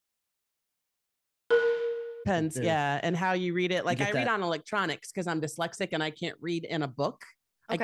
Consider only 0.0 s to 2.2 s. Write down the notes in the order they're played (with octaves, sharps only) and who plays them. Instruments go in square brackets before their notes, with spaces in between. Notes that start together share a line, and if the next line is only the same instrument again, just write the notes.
[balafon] A#4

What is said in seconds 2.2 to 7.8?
Depends, yeah, and how you read it. Like I read that- on electronics because I'm dyslexic and I can't read in a book. Okay.